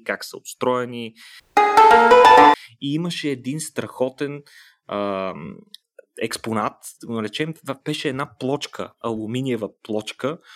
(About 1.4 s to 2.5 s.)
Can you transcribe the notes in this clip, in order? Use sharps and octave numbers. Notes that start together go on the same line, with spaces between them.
G#4
A4
A#3
B4
A5
D3